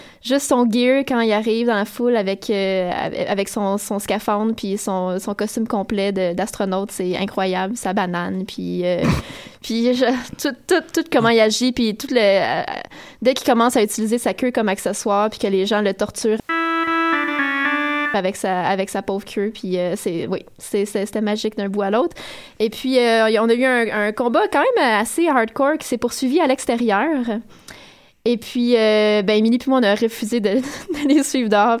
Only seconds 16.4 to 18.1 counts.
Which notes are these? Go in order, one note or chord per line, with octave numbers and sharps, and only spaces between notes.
E4
E4
D4
D4
C#4
D4